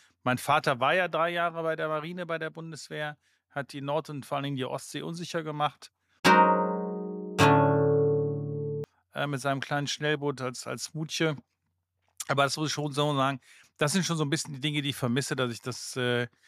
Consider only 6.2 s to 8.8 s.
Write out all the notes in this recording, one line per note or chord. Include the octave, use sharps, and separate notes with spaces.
F#3 G#3 D#4 F#4 A#4 C5
A2 D3 A3 C#4 D4